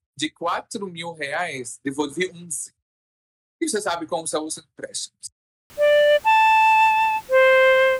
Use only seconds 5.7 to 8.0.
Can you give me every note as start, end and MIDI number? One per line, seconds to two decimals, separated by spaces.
5.78 6.16 74
6.25 7.17 81
7.30 7.95 72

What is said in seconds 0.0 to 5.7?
de 4 mil reais, devolvi 11. E você sabe como são os empréstimos.